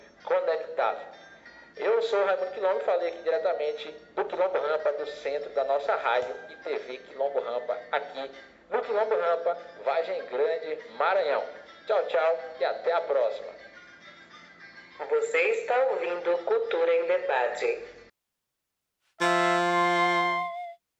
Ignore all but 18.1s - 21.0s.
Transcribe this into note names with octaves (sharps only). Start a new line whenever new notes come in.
F3 E5 F5
C6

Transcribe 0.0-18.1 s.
conectado. Eu sou o Raimundo Quilombo e falei aqui diretamente do Quilombo Rampa, do centro da nossa rádio e TV Quilombo Rampa, aqui no Quilombo Rampa, Vagem Grande, Maranhão. Tchau, tchau e até a próxima. Você está ouvindo Cultura em Debate.